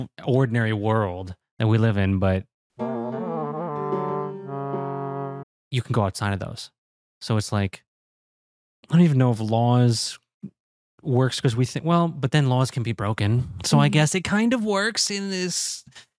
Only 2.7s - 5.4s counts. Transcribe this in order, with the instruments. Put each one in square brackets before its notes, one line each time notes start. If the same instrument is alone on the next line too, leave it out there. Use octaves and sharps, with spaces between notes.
[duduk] B2 [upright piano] A#3
[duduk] C3
A#2
B2
[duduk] C3 [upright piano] A3
[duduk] F#3
E3
D#3
D3
D#3
F3
D3
[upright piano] G3
F#3
G3
[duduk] C#3
[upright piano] F#3